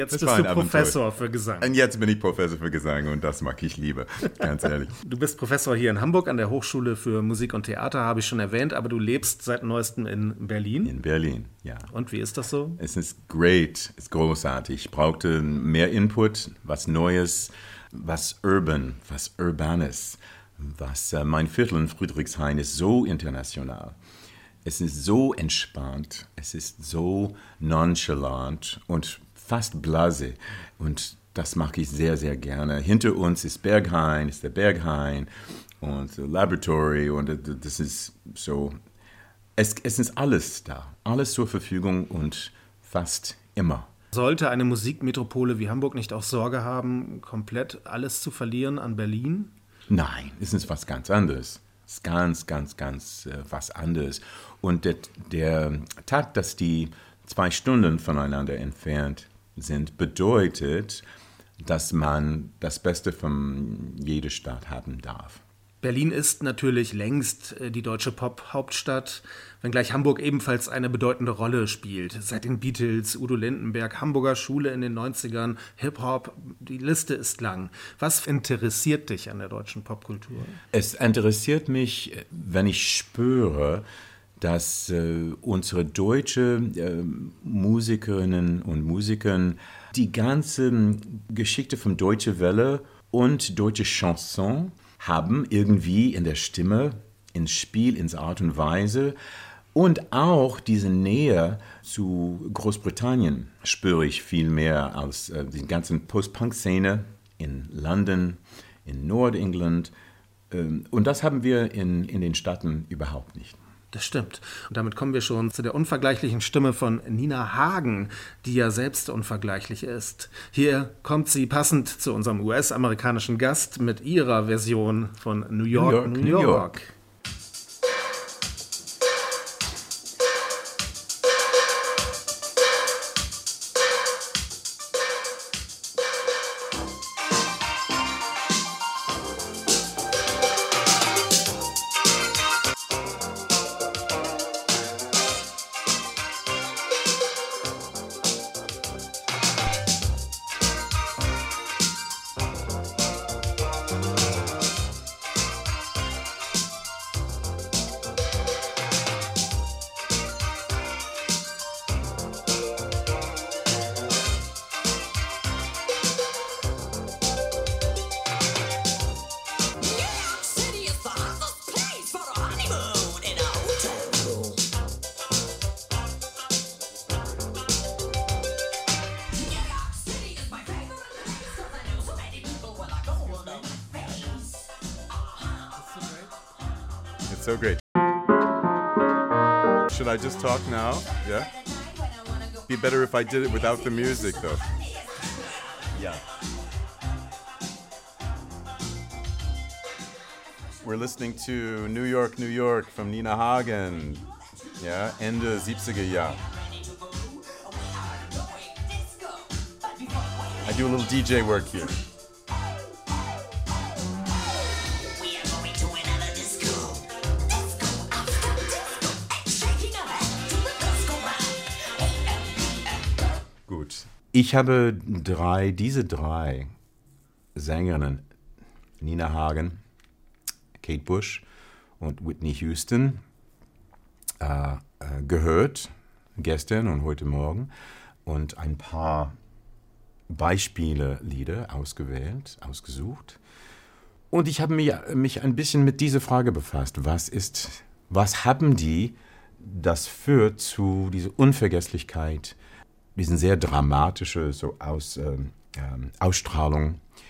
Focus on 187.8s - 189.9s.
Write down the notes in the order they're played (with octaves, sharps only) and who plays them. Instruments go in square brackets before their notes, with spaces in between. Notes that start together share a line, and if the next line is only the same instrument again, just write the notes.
[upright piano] F3
[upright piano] G#3 C#4 [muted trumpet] E4
[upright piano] F3 [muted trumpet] D#4
[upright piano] G#3 C#4
[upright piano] A#2 [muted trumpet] D#4
[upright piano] G3 A#3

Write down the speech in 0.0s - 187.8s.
jetzt Das bist du. Professor für Gesang. Und jetzt bin ich Professor für Gesang und das mag ich lieber, ganz ehrlich. Du bist Professor hier in Hamburg an der Hochschule für Musik und Theater, habe ich schon erwähnt, aber du lebst seit neuestem in Berlin. In Berlin, ja. Und wie ist das so? Es ist great, es ist großartig. Ich brauchte mehr Input, was Neues, was urban, was urbanes. Was äh, mein Viertel in Friedrichshain ist so international. Es ist so entspannt, es ist so nonchalant und fast blase. Und das mag ich sehr, sehr gerne. Hinter uns ist Berghain, ist der Berghain und the Laboratory und das ist so es, es ist alles da, alles zur Verfügung und fast immer. Sollte eine Musikmetropole wie Hamburg nicht auch Sorge haben, komplett alles zu verlieren an Berlin? Nein, es ist was ganz anderes. Es ist ganz, ganz, ganz äh, was anderes. Und der, der Tag, dass die zwei Stunden voneinander entfernt sind, bedeutet, dass man das Beste von jeder Stadt haben darf. Berlin ist natürlich längst äh, die deutsche Pop-Hauptstadt, wenngleich Hamburg ebenfalls eine bedeutende Rolle spielt. Seit den Beatles, Udo Lindenberg, Hamburger Schule in den 90ern, Hip-Hop, die Liste ist lang. Was interessiert dich an der deutschen Popkultur? Es interessiert mich, wenn ich spüre, dass äh, unsere deutsche äh, Musikerinnen und Musiker die ganze Geschichte von Deutsche Welle und deutsche Chanson haben irgendwie in der Stimme, ins Spiel, ins Art und Weise und auch diese Nähe zu Großbritannien spüre ich viel mehr als äh, die ganzen Post-Punk-Szene in London, in Nordengland. Ähm, und das haben wir in, in den Staaten überhaupt nicht. Das stimmt. Und damit kommen wir schon zu der unvergleichlichen Stimme von Nina Hagen, die ja selbst unvergleichlich ist. Hier kommt sie passend zu unserem US-amerikanischen Gast mit ihrer Version von New York, York, New New York. Great.